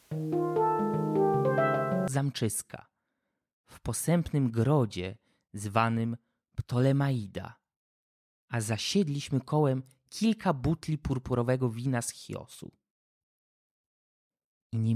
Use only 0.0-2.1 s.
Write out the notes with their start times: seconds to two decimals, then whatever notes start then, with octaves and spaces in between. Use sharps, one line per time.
0.11 D#3
0.32 F4
0.56 A4
0.79 G#3
0.94 D#3
1.15 G4
1.34 C#3
1.45 C5
1.58 E5
1.74 E5
1.92 F#3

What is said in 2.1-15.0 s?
zamczyska, w posępnym grodzie zwanym Ptolemaida, a zasiedliśmy kołem kilka butli purpurowego wina z Chiosu. I nie